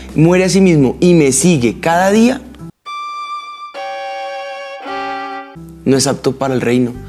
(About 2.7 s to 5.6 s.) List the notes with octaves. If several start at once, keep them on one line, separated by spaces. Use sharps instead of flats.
D6
C#5 G5
C#4 G4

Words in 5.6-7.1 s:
no es apto para el reino.